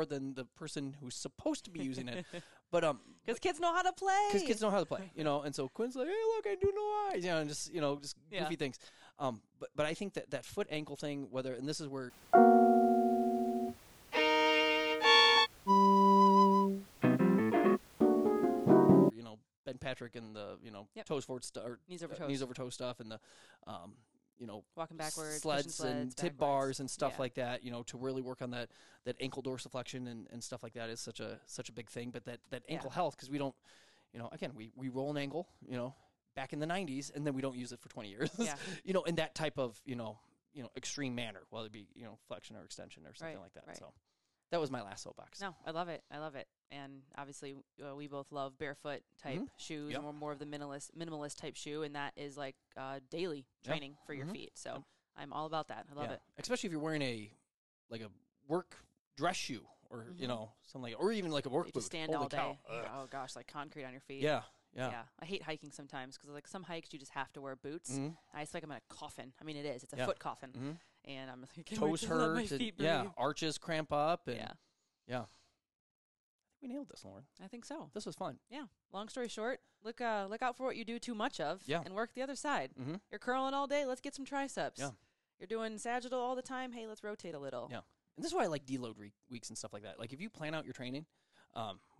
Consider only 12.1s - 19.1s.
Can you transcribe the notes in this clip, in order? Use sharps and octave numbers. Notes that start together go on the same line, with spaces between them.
A#3 B3 F#4 F5
D#4 A#4
A#4 A5 C#6
G3 B5
C3 F#3 B3 D#4 G4
F3 G3 C4
A2 A4
D4 E4 F4 G#4 A#4
F#3 G#3 B3 F4 F#4 G#4
A3 A#3 D4 F#4
G#4
C4 F4
D3 G3 A#3 D#4 E4 F#4
D3 F#3 G3 C4 C#4 E4